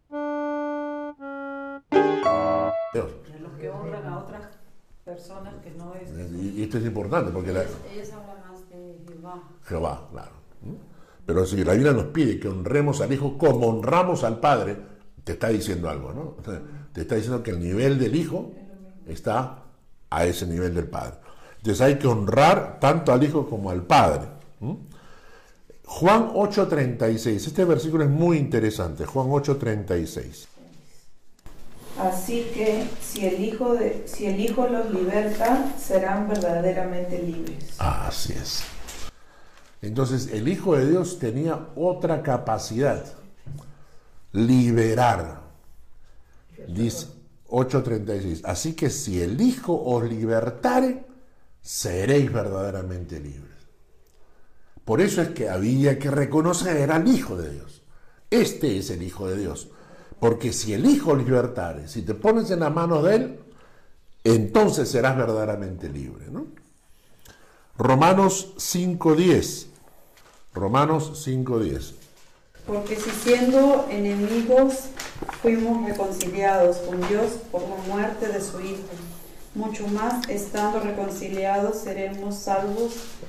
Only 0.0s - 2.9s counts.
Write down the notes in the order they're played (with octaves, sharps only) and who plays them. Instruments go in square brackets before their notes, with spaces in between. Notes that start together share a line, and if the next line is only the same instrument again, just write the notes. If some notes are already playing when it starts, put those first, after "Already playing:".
[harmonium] D4
C#4
[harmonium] D#3 [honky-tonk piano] D4 G4 G#4
[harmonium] E2 G#2 [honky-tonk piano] E5 C#6